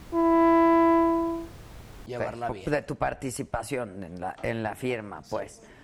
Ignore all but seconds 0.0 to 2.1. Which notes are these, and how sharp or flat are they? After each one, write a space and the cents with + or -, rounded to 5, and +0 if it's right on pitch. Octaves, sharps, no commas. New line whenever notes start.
E4 +15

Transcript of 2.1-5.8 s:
llevarla bien. De tu participación en la, en la firma, pues.